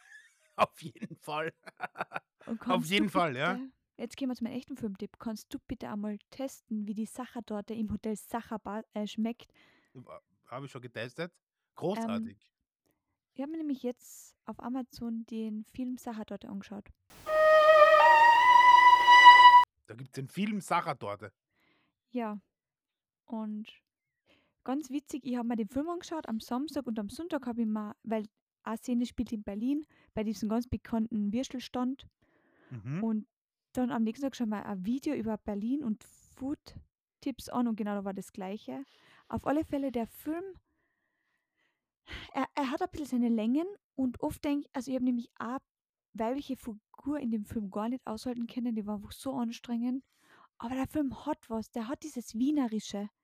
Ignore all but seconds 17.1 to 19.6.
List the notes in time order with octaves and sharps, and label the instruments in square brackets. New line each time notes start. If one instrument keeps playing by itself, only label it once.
[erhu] D#5
A#5
B5
B5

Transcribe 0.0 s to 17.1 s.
auf jeden Fall. Auf jeden Fall, ja. bitte- Jetzt gehen wir zu meinem echten Filmtipp. Kannst du bitte einmal testen, wie die Sachertorte im Hotel Sacherbar äh, schmeckt? habe ich schon getestet. Ähm, Großartig. ich habe mir nämlich jetzt auf Amazon den Film Sachertorte angeschaut.